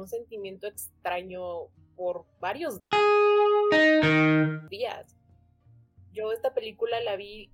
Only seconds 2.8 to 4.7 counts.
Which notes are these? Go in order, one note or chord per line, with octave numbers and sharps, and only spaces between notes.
G#4
D#4
D#3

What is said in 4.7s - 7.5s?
días. Yo esta película la vi